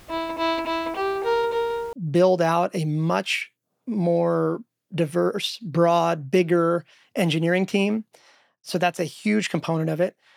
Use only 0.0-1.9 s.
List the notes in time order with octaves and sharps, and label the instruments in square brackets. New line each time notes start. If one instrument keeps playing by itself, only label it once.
[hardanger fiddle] E4
E4
E4
G4
A#4
A#4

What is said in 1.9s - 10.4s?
build out a much more diverse, broad, bigger engineering team. So that's a huge component of it.